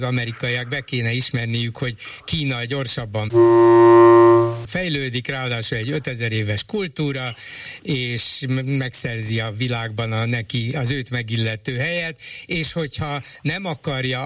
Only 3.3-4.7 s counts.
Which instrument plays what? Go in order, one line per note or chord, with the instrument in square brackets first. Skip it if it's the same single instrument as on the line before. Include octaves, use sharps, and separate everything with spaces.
[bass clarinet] A#2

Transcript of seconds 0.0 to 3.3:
amerikaiak, be kéne ismerniük, hogy Kína gyorsabban